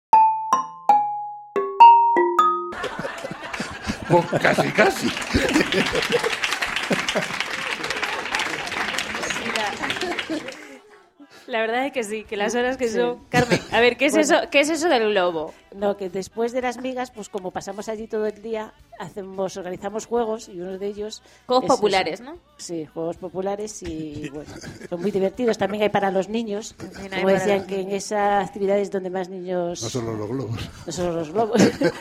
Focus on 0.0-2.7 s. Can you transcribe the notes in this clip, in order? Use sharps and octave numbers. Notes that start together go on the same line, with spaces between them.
A5
C6
G#5
G4
A#5
F4
D#6